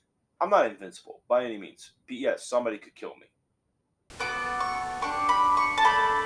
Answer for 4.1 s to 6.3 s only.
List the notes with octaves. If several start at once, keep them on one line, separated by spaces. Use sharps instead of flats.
B3 F#4 A4 D6
C#6
D4 G4 C#6
B5
C#6
A5
A3 D4 A4 B5